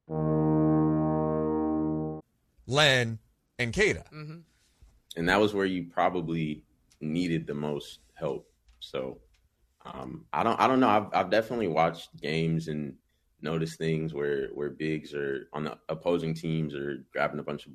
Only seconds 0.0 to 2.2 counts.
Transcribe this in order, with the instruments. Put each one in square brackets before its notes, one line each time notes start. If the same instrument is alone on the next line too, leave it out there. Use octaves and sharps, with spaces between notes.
[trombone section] D#2 D#3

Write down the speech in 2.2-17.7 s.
Len, and Queta. Mm-hmm. And that was where you probably needed the most help. So um, I don't I don't know. I've, I've definitely watched games and noticed things where where bigs are on the opposing teams are grabbing a bunch of